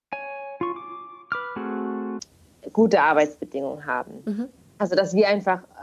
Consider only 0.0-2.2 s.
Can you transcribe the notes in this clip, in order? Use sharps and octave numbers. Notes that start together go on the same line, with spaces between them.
C#5 G#5
F4 C#6
D6
B4 D6 F6
A3 C4 F#4 G#4